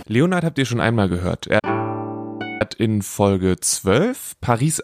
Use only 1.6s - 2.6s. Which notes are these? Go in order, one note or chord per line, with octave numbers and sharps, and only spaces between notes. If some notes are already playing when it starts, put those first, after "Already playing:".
A2 G3 D4
F#5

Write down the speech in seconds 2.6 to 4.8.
hat in Folge 12 Paris